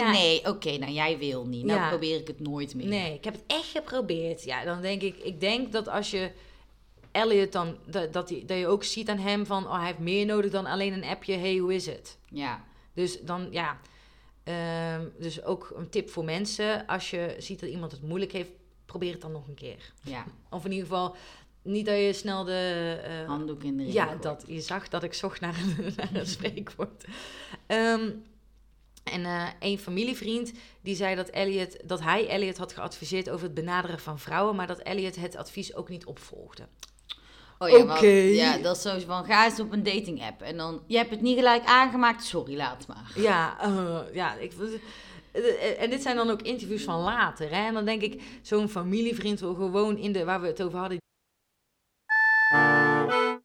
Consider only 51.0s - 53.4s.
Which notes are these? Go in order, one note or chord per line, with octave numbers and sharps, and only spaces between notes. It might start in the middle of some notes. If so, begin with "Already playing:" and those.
A5
A#2 D3
B3 A4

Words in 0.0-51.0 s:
Ja. Nee, oké, nou jij wil niet. Nou Ja. probeer ik het nooit meer. Nee, ik heb het echt geprobeerd. Ja, dan denk ik, ik denk dat als je Elliot dan, dat, dat, die, dat je ook ziet aan hem van, oh, hij heeft meer nodig dan alleen een appje, hey, hoe is het? Ja, Dus dan, ja, ehm, dus ook een tip voor mensen, als je ziet dat iemand het moeilijk heeft, probeer het dan nog een keer. ja. Of in ieder geval niet dat je snel de... eh, Handdoek in de ring ja, dat. Je zag dat ik zocht naar een, naar een spreekwoord. Ehm, en eh een familievriend die zei dat, Elliot, dat hij Elliot had geadviseerd over het benaderen van vrouwen, maar dat Elliot het advies ook niet opvolgde. Oh ja, want- Oké. ja, dat is van, ga eens op een dating app. En dan, je hebt het niet gelijk aangemaakt, sorry, laat maar. Ja, eh, ja ik, eh, en dit zijn dan ook interviews van later. Hè? En dan denk ik, zo'n familievriend wil gewoon in de, waar we het over hadden,